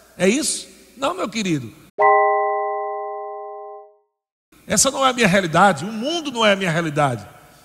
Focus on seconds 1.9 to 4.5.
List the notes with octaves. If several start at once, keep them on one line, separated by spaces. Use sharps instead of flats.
G#4 D#5 G5 A#5 C6 B6